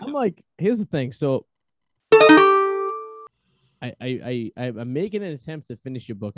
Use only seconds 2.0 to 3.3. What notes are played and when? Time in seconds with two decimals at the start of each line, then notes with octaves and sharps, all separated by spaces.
2.12 A4
2.21 D#5
2.29 D#4
2.37 G4